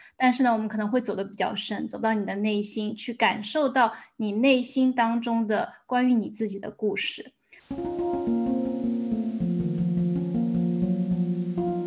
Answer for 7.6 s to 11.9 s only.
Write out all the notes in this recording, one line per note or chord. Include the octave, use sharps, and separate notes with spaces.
C#4
F4
D#4
F4
C#4
A#3
C4
C#4
A#3
A3
F3
D#3
F3
F3
C#4
A#3
F3
F#3
F3
F4
D#4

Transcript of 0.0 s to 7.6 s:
但是呢，我们可能会走得比较深，走到你的内心去感受到你内心当中的关于你自己的故事。